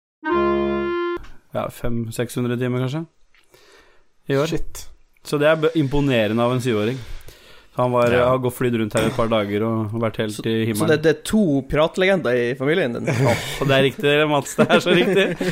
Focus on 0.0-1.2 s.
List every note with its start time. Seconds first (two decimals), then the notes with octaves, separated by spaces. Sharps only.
0.24 D#4
0.30 C#2 C#3 G#3 F4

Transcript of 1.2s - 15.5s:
ja, 500-600 timer, kanskje, i år. Shit. Så det er imponerende av en syvåring. Han var, Ja. har gått flydd rundt her et par dager og vært helt i himmelen. Så det, det er to piratlegender i familien din? Ja, det er riktig, Mats. Det er så riktig.